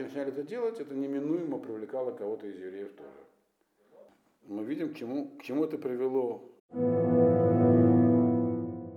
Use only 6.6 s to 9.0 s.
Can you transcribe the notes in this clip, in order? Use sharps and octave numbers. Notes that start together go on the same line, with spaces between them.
G1 F#2 A2 E3 F3 B3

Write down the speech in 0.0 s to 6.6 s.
начали это делать, это неминуемо привлекало кого-то из евреев тоже. Мы видим, к чему, к чему это привело